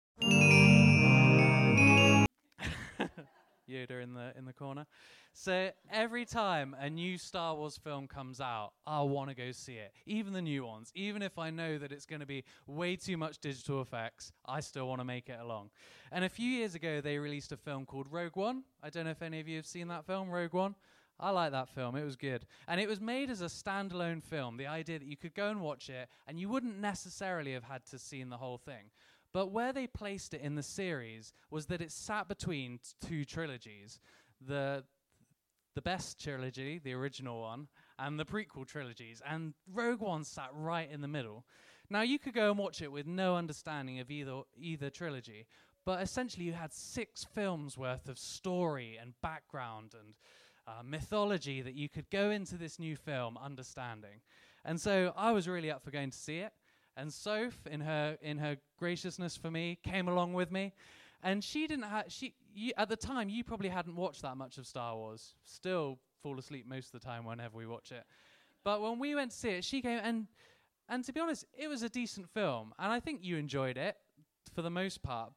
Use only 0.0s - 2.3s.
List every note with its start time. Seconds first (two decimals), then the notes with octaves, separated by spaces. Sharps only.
0.21 G2 D3 G3 A#3 F7
0.31 E7
0.41 D#7
0.51 D7
0.99 C3 D#3 G3 A#3
1.39 C#7
1.78 G#2 E3 G#3 C#4 D#7
1.87 E7
1.97 F7
2.07 E7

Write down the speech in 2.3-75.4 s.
Yoda in the in the corner. So every time a new Star Wars film comes out, I want to go see it. Even the new ones, even if I know that it's going to be way too much digital effects, I still want to make it along. And a few years ago, they released a film called Rogue One. I don't know if any of you have seen that film, Rogue One. I like that film. It was good. And it was made as a standalone film. The idea that you could go and watch it and you wouldn't necessarily have had to seen the whole thing. But where they placed it in the series was that it sat between two trilogies. The the best trilogy, the original one, and the prequel trilogies, and Rogue One sat right in the middle. Now you could go and watch it with no understanding of either either trilogy, but essentially you had six films worth of story and background and uh, mythology that you could go into this new film understanding. And so I was really up for going to see it. And Soph, in her in her graciousness for me, came along with me, and she didn't have she you, at the time you probably hadn't watched that much of Star Wars. Still fall asleep most of the time whenever we watch it, but when we went to see it, she came and and to be honest, it was a decent film, and I think you enjoyed it for the most part.